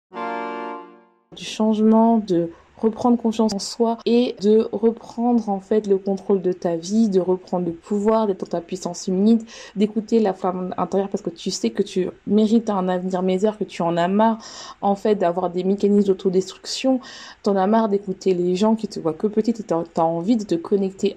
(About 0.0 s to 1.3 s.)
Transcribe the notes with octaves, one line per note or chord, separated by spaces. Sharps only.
F#3 A#3 D4 F4